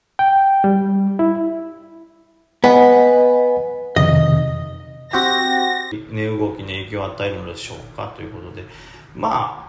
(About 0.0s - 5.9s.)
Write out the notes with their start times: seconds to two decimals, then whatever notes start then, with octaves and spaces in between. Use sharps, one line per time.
0.19 G5
0.64 G3
1.19 E4
2.64 B3 D#5 F#5 G#5
3.96 F2 C3 D#3 D#5
5.13 C4 F#4 G4 A#6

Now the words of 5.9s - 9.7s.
値、動きに影響を与えるのでしょうかということで。まあ